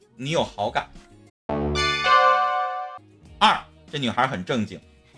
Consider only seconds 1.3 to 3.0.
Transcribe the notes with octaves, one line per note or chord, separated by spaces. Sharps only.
D2
D6 F#6 A6 C7 C#7 D#7
C5 D5 F#5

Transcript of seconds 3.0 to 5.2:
二这女孩很正经，